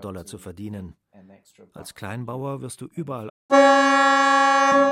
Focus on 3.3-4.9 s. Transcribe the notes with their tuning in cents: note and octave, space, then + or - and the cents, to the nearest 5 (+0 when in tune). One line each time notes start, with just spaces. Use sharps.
C#4 -30 C#5 +15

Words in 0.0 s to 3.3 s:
Dollar zu verdienen. Als Kleinbauer wirst du überall